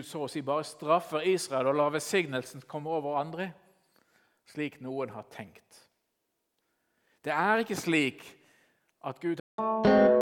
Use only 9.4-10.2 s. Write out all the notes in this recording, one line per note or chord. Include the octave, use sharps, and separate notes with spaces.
A3
G#3 C4 F#4 B4 D#5